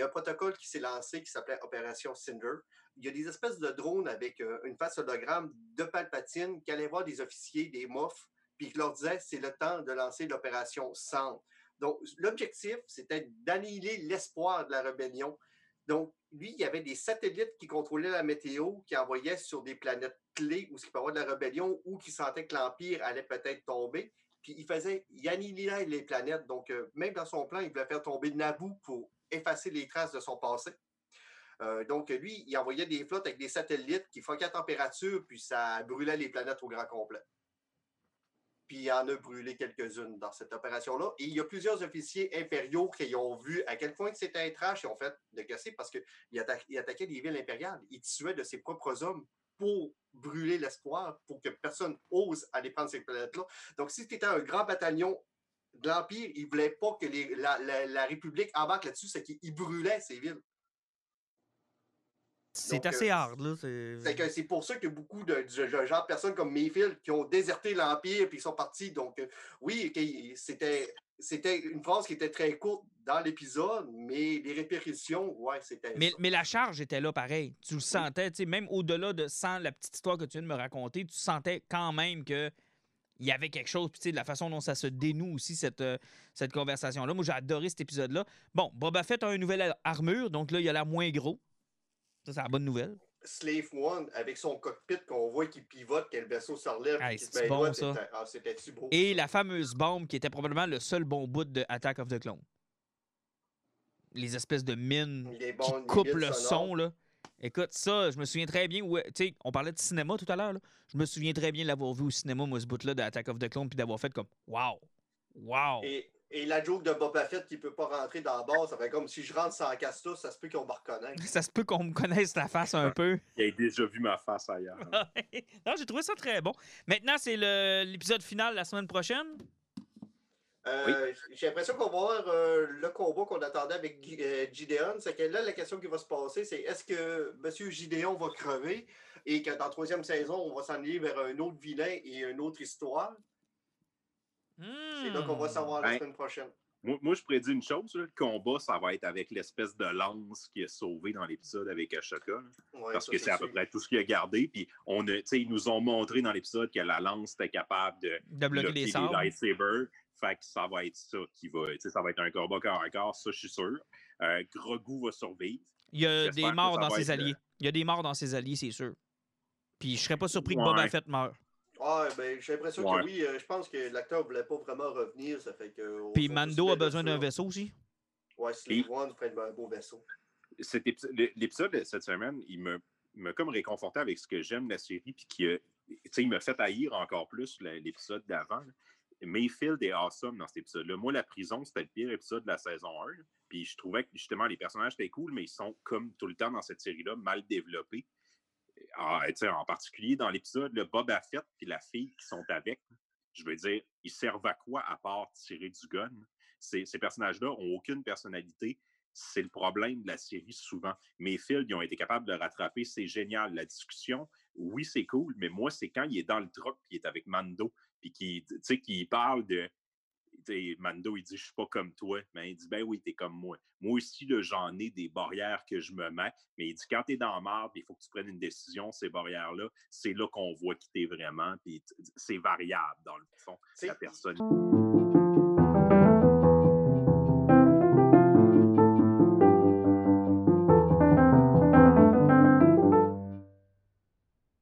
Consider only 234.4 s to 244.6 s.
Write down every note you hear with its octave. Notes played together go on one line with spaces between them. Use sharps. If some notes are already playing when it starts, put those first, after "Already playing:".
Already playing: A3
F3
A2
F3
F3
F3
E2 B3
E2 G3
G3
E2 A3
E2 B3
E2
E2
C3
E2
C3
E3 C4
E3 E4
F4
C3
G4
F3 F4
A2
A2
A2 A4
A2
F3
G2 G4
G2
G2
G2
G2
F3
E2 A4
E2
D4
E2
C4
C3 B3
E2
D4
E2 C4
B3
G2 A3
B3
D3
C4
G2
C4
F3 E4
G4
G2
A4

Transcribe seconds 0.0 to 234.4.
y a un protocole qui s'est lancé qui s'appelait Opération Cinder. Il y a des espèces de drones avec euh, une face hologramme de Palpatine qui allaient voir des officiers, des mofs, puis qui leur disaient c'est le temps de lancer l'opération Cendre. Donc, l'objectif, c'était d'annihiler l'espoir de la rébellion. Donc, lui, il y avait des satellites qui contrôlaient la météo, qui envoyaient sur des planètes clés où il peut y avoir de la rébellion ou qui sentaient que l'Empire allait peut-être tomber. Puis il faisait, il annihilait les planètes. Donc, euh, même dans son plan, il voulait faire tomber Naboo pour effacer les traces de son passé. Euh, donc, lui, il envoyait des flottes avec des satellites qui foquaient la température, puis ça brûlait les planètes au grand complet. Puis il en a brûlé quelques-unes dans cette opération-là. Et il y a plusieurs officiers impériaux qui ont vu à quel point c'était un trash et ont fait de casser parce qu'ils atta il attaquaient des villes impériales. Ils tuaient de ses propres hommes pour brûler l'espoir, pour que personne ose aller prendre ces planètes-là. Donc, si tu étais un grand bataillon de l'Empire, ils ne voulaient pas que les- la, la- la République embarque là-dessus, c'est qu'ils brûlaient ces villes. C'est assez euh, hard, là. c'est- pour ça que beaucoup de, de- de gens, personnes comme Mayfield, qui ont déserté l'Empire puis sont partis. Donc, euh, oui, c'était. C'était une phrase qui était très courte dans l'épisode, mais les répercussions, ouais, c'était. Mais, mais la charge était là pareil. Tu le sentais, tu sais, même au-delà de sans la petite histoire que tu viens de me raconter, tu sentais quand même que il y avait quelque chose. Puis, tu sais, de la façon dont ça se dénoue aussi, cette, euh, cette conversation-là. Moi, j'ai adoré cet épisode-là. Bon, Boba Fett a une nouvelle ar- armure, donc là, il a l'air moins gros. Ça, c'est la bonne nouvelle. Slave One, avec son cockpit qu'on voit qui pivote, que le vaisseau se relève. Hey, met bon, c'était- Ah, beau? Et la fameuse bombe qui était probablement le seul bon bout de Attack of the Clone. Les espèces de mines qui coupent le sonores. son, là. Écoute, ça, je me souviens très bien. où- Tu sais, on parlait de cinéma tout à l'heure. Je me souviens très bien de l'avoir vu au cinéma, moi, ce bout-là de Attack of the Clone, puis d'avoir fait comme Wow! Wow! Et, et la joke de Boba Fett qui ne peut pas rentrer dans la base, ça fait comme si je rentre sans casse-tous, ça se peut qu'on me reconnaisse. Ça se peut qu'on me connaisse la face un peu. Il a déjà vu ma face ailleurs. non, j'ai trouvé ça très bon. Maintenant, c'est l'épisode final la semaine prochaine. Euh, J'ai l'impression qu'on va voir euh, le combat qu'on attendait avec euh, Gideon. C'est que là, la question qui va se passer, c'est est-ce que M. Gideon va crever et que dans la troisième saison, on va s'en aller vers un autre vilain et une autre histoire? C'est là qu'on va savoir la Ben, semaine prochaine. Moi, moi, je prédis une chose, là, le combat, ça va être avec l'espèce de lance qui est sauvé dans l'épisode avec Ashoka. Ouais, parce ça, que c'est à peu près tout ce qu'il a gardé. Puis on a, tu sais, ils nous ont montré dans l'épisode que la lance était capable de De bloquer bloquer les sabres. lightsabers. Fait que ça va être ça qui va. tu sais, Ça va être un combat corps à corps, ça, je suis sûr. Euh, Grogu va survivre. Il y a des morts dans ses alliés. Il y a des morts dans ses alliés, c'est sûr. Puis je serais pas surpris que. Boba Fett meure. Ouais, ben, j'ai l'impression Ouais. que oui. euh, je pense que l'acteur ne voulait pas vraiment revenir. Ça fait que. Puis Mando a besoin d'un vaisseau aussi. Ouais, Slave One ferait un beau vaisseau. L'épisode de cette semaine, il me, m'a comme réconforté avec ce que j'aime de la série. Puis qui, a- tu sais, il m'a fait haïr encore plus l'épisode d'avant. Mayfield est awesome dans cet épisode-là. Moi, la prison, c'était le pire épisode de la saison 1. là. Puis je trouvais que justement, les personnages étaient cool, mais ils sont, comme tout le temps dans cette série-là, mal développés. Ah, en particulier dans l'épisode, le Boba Fett et la fille qui sont avec, je veux dire, ils servent à quoi à part tirer du gun? Ces, personnages-là n'ont aucune personnalité. C'est le problème de la série souvent. Mayfield, ils ont été capables de rattraper. C'est génial. La discussion, oui, c'est cool, mais moi, c'est quand il est dans le truck puis il est avec Mando, puis sais, qu'il parle de. Tu Mando, il dit Je suis pas comme toi. Mais il dit Ben oui, t'es comme moi. Moi aussi, j'en ai des barrières que je me mets. Mais il dit Quand t'es dans la marde, il faut que tu prennes une décision, ces barrières-là, c'est là qu'on voit qui t'es vraiment. Puis c'est variable, dans le fond, Tu sais, la personne